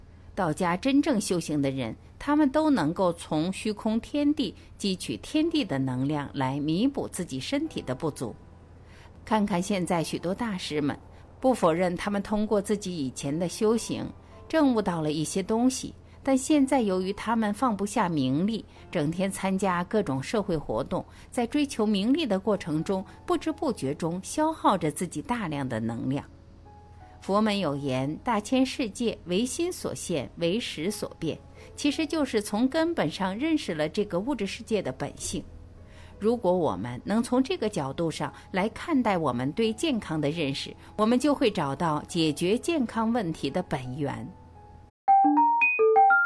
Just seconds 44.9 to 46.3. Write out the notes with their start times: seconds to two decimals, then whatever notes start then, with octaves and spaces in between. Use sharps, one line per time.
45.08 G5
45.24 D4
45.37 A#5
45.61 D#7
45.79 A4
45.96 G5
46.10 F6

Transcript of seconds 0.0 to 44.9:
道家真正修行的人，他们都能够从虚空天地汲取天地的能量来弥补自己身体的不足。看看现在许多大师们，不否认他们通过自己以前的修行，证悟到了一些东西。但现在，由于他们放不下名利，整天参加各种社会活动，在追求名利的过程中，不知不觉中消耗着自己大量的能量。佛门有言：“大千世界唯心所现，唯识所变。”其实就是从根本上认识了这个物质世界的本性。如果我们能从这个角度上来看待我们对健康的认识，我们就会找到解决健康问题的本源。